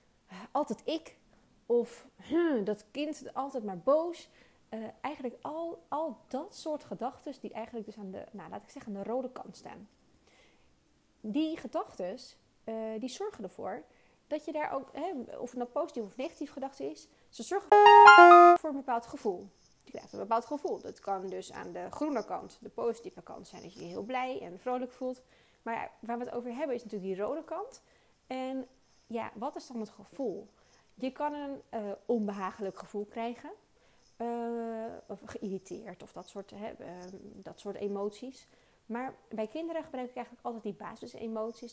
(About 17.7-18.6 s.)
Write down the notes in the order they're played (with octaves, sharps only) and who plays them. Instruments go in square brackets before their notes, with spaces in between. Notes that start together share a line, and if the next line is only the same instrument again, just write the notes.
[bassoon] G#4
[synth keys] A#5
G#5 C6 F6
[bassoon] F4
[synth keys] D#6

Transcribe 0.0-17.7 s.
altijd ik. Of dat kind altijd maar boos. eigenlijk al, al dat soort gedachten die eigenlijk dus aan de, nou, laat ik zeggen, de rode kant staan. Die gedachten, die zorgen ervoor dat je daar ook, hè, of het nou positief of negatief gedachte is, ze zorgen